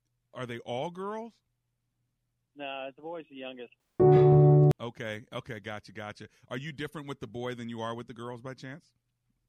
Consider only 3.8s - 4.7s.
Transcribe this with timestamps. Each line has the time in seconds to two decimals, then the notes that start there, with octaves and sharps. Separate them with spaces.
4.00 D3 F#4
4.15 D3
4.32 D3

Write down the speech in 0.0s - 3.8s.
are they all girls? No, the boy's the youngest.